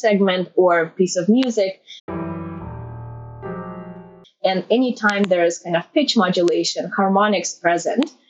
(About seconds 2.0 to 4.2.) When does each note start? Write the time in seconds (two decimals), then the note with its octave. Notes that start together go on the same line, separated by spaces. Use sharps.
2.08 F#2 E3 G3 E4
2.60 D#1
3.43 F3 F#3 G#3 G4